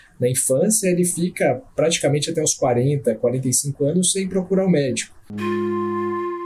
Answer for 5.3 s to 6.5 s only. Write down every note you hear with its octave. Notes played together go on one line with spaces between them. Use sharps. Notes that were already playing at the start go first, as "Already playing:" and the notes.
Already playing: G#2
F4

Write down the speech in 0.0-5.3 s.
na infância, ele fica praticamente até os 40, 45 anos sem procurar um médico,